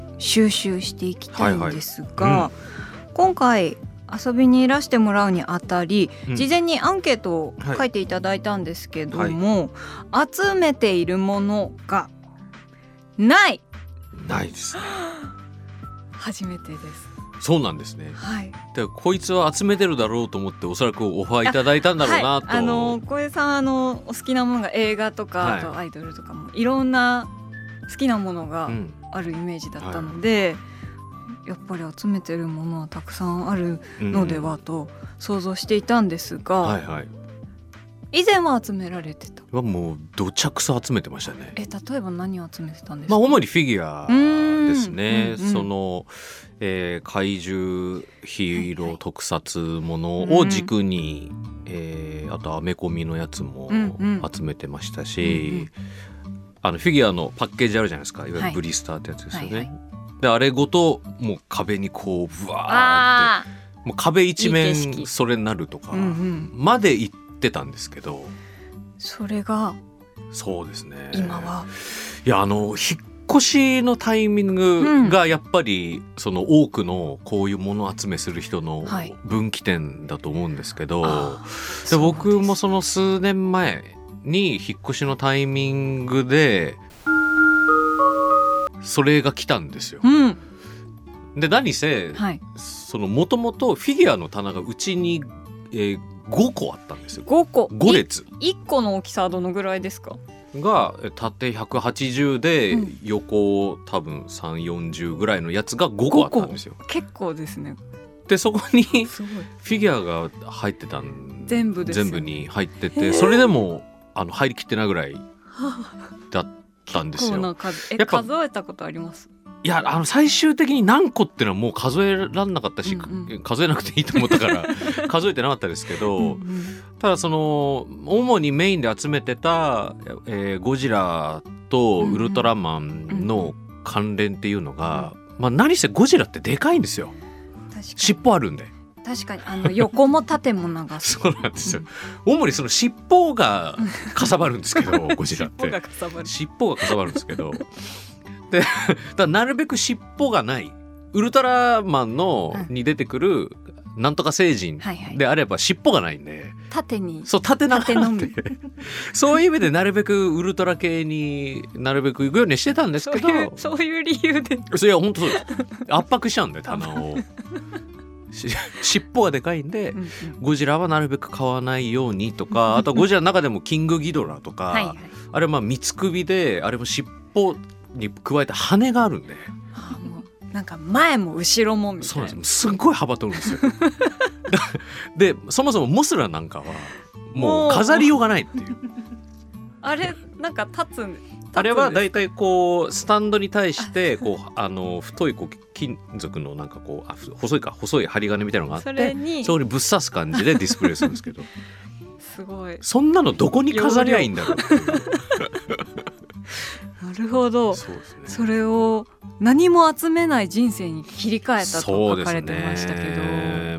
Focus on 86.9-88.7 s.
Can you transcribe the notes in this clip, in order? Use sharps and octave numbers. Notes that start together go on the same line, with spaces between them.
D#4 F6
D#4 F6
A#4 D#6
C#5 C#6
C#5 D#6